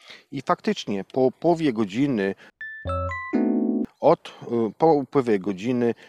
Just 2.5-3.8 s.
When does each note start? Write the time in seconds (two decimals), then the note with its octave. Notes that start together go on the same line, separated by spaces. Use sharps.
2.61 A6
2.85 F2 C#5 E6
3.09 C6 B6
3.33 A3 B3 C4 D4 D#4 F#4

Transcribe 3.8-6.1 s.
od, y, po upływie godziny